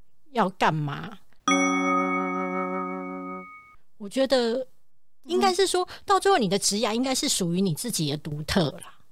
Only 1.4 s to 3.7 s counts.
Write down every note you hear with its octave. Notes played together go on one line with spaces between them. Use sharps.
F#3 C#4 D#6 C#7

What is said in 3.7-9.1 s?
我觉得应该是说到最后，你的职涯应该是属于你自己的独特啦。